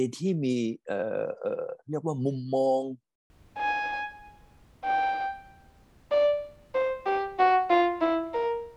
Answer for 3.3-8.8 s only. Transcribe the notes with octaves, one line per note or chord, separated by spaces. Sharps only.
G#5
G5
D5
C5
G4
F#4
F4
E4
A#4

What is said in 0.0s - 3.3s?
ที่มีเอ่อเอ่อเรียกว่ามุมมอง